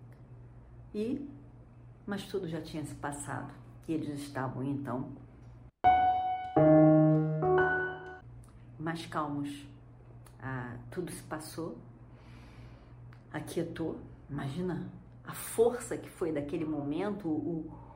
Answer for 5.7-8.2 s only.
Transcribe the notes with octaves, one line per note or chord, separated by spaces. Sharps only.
F#5
D#3
F#4
F#6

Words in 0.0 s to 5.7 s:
E, mas tudo já tinha se passado e eles estavam então